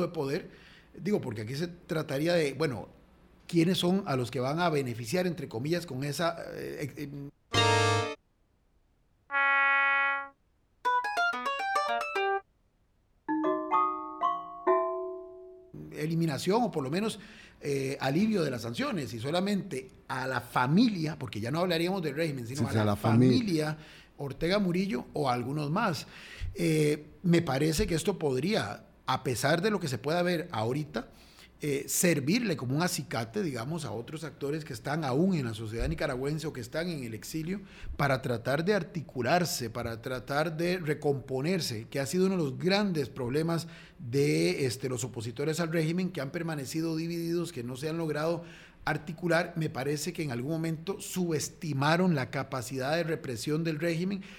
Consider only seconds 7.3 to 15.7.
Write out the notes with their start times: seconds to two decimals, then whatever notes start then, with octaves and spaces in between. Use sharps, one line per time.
7.54 G#2 A#3 D4 A4 D#5 A#5 C6
9.33 C#4
10.85 B4
11.04 G#5
11.17 F5
11.33 B3
11.46 C#5
11.59 G5
11.75 D5
11.88 A#3
12.01 E6
12.15 G4
13.29 D#4
13.44 F#4 D#5 D6
13.71 F#5 A5 C#6 D#6
14.21 F5 C6 C#6
14.67 E4 F#4 E5 G#5